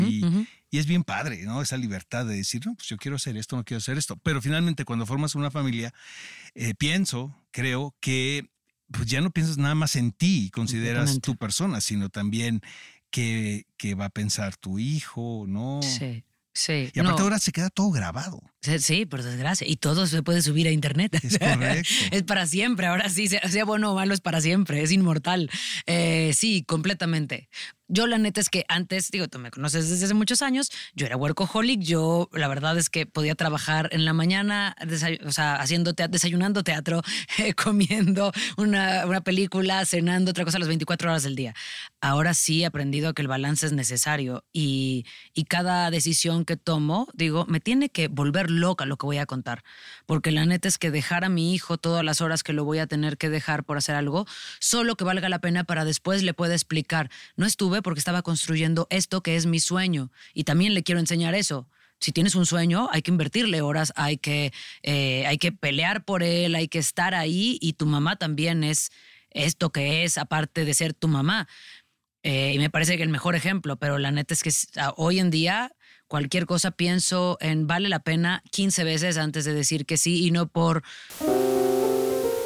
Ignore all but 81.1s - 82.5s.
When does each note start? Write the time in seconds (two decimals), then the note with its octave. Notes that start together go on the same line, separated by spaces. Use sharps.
81.21 D#4
81.27 C3 F#4
81.55 F#4
81.83 A4
82.10 C5
82.24 A#4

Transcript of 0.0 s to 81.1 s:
y, es bien padre, ¿no? Esa libertad de decir, no, pues yo quiero hacer esto, no quiero hacer esto. Pero finalmente cuando formas una familia, eh, pienso, creo que pues ya no piensas nada más en ti y consideras tu persona, sino también qué va a pensar tu hijo, ¿no? Sí, sí. Y aparte No, ahora se queda todo grabado. sí, por desgracia. Y todo se puede subir a internet. Es correcto. es para siempre. Ahora sí, sea, bueno o malo, es para siempre. Es inmortal. Eh, sí, completamente. Yo la neta es que antes, digo, tú me conoces desde hace muchos años, yo era workaholic, yo la verdad es que podía trabajar en la mañana, o sea, haciendo tea- desayunando teatro, eh, comiendo una, una película, cenando otra cosa a las 24 horas del día. Ahora sí he aprendido que el balance es necesario y, y cada decisión que tomo, digo, me tiene que volver loca lo que voy a contar. Porque la neta es que dejar a mi hijo todas las horas que lo voy a tener que dejar por hacer algo, solo que valga la pena para después le pueda explicar. No estuve porque estaba construyendo esto que es mi sueño. Y también le quiero enseñar eso si tienes un sueño, hay que invertirle horas, hay que, eh, hay que pelear por él, hay que estar ahí y tu mamá también es esto que es, aparte de ser tu mamá. Eh, y me parece que el mejor ejemplo, pero la neta es que hoy en día cualquier cosa pienso en vale la pena 15 veces antes de decir que sí y no por